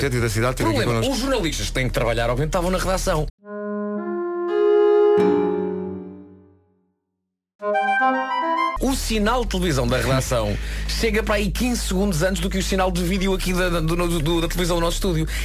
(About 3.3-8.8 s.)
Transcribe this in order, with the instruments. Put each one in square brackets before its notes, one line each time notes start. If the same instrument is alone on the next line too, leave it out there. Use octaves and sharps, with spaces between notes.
[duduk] G#3
F4
[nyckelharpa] G#4
[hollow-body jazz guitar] F#2 D4
[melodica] G#3
G5
G5
C4
A#5
B5
E4
C6